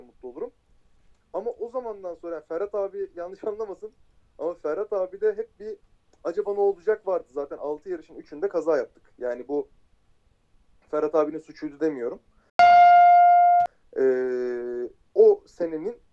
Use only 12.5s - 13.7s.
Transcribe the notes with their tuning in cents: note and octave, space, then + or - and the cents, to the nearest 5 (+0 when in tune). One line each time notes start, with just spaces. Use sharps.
F5 +15